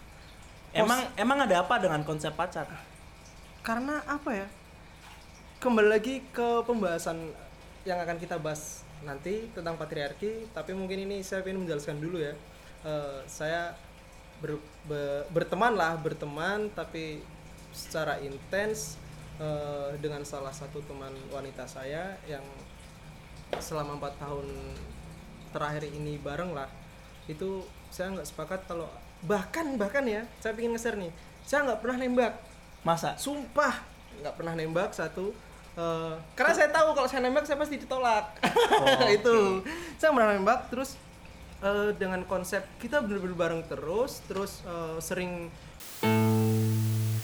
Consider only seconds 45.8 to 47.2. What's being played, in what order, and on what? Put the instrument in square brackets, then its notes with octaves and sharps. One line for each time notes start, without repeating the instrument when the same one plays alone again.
[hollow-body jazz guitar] A2 A3 A4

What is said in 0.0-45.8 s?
Emang emang ada apa dengan konsep pacar? Karena apa ya? Kembali lagi ke pembahasan yang akan kita bahas nanti tentang patriarki tapi mungkin ini saya ingin menjelaskan dulu ya. Uh, saya ber, be, berteman lah berteman tapi secara intens uh, dengan salah satu teman wanita saya yang selama empat tahun terakhir ini bareng lah. Itu saya nggak sepakat kalau bahkan bahkan ya saya ingin ngeser nih saya nggak pernah nembak. Masa? Sumpah nggak pernah nembak satu Uh, karena saya tahu kalau saya nembak saya pasti ditolak. Oh, itu. Okay. saya menembak terus eh, dengan konsep kita bener-bener bareng terus terus eh, sering